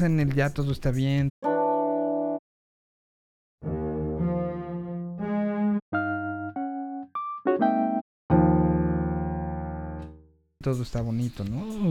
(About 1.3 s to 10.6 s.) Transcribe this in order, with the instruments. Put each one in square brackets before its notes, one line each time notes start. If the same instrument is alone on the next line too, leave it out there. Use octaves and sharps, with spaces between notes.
[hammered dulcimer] E3 D4 C#5
[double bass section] D#2
F3
G#3
[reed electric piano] G2 D#4 F5 F6
C#4 F#5
D6
C#4 D#4 F4 F#4 G#4 C#5
G#3 A#3 C4 D#4 E5 G5
[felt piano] D#2 F3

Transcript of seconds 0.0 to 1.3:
en el ya todo está bien,